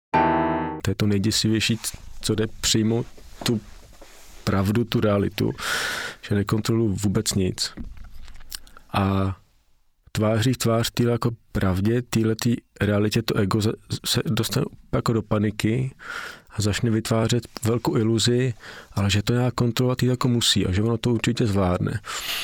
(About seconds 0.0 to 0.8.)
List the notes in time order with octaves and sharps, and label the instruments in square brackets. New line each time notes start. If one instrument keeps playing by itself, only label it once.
[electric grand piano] E2 [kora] D#3 F#4 G4 [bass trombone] E4 [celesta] A5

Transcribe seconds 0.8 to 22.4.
To je to nejděsivější, co jde přijmout tu pravdu, tu realitu, že nekontroluji vůbec nic. A tváří v tvář téhle jako pravdě, téhle tý realitě to ego se dostane jako do paniky a začne vytvářet velkou iluzi, ale že to nějak kontrolovat jako musí a že ono to určitě zvládne.